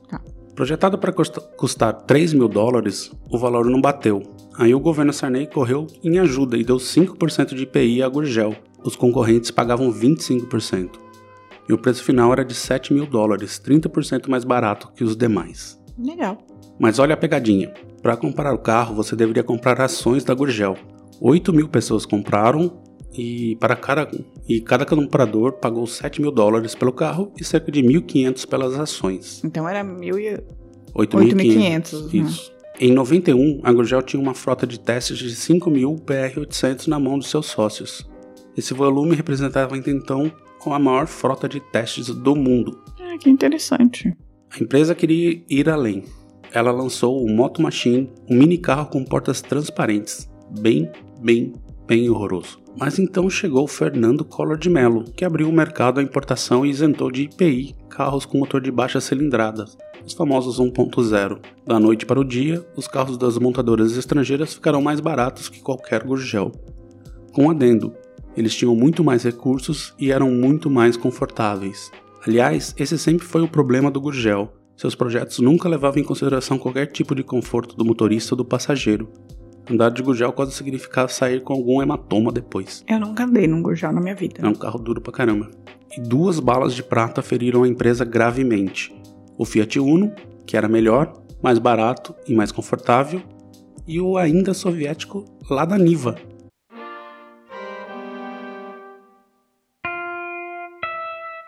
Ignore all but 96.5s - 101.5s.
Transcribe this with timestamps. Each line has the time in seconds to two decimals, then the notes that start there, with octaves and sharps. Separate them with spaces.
96.72 A#3 D4 F4
97.51 G3 G#3 G4 A#4 C5 B5
97.87 A#3 B3 G4 G5
99.85 F4
100.83 E5